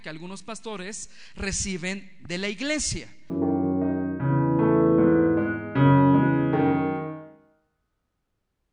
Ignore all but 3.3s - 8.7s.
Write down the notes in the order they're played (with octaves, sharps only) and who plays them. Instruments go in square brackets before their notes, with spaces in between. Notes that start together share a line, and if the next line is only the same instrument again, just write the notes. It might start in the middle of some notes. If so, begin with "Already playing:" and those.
Already playing: [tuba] F#2 [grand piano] E3
[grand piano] D#3
D#4
[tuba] E2 [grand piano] C#3
[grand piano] A3
G#2
G#3
[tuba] F#2 [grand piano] C#3
[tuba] E2 [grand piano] G#3
[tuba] F#2 [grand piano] D#3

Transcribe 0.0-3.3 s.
que algunos pastores reciben de la iglesia.